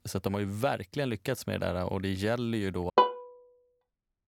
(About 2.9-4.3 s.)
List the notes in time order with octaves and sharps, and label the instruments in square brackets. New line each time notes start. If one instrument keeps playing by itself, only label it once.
[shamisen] B4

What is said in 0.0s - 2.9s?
Så att de har ju verkligen lyckats med det där och det gäller ju då